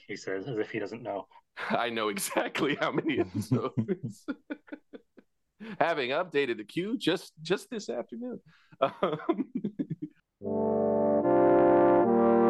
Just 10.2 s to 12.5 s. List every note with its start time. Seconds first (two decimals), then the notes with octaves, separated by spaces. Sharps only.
10.43 G2 D3 A3 D4
11.22 C3 G3 D4 F4
12.02 A#2 G3 A#3 F4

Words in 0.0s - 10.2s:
he says, as if he doesn't know. I know exactly how many episodes. Having updated the queue just just this afternoon. Um,